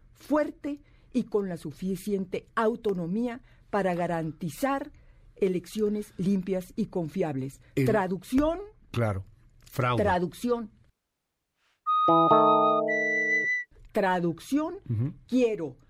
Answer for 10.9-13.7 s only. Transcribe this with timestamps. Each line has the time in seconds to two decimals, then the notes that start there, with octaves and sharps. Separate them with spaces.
11.87 D#6
12.08 E3
12.31 D#3 A3
12.88 B6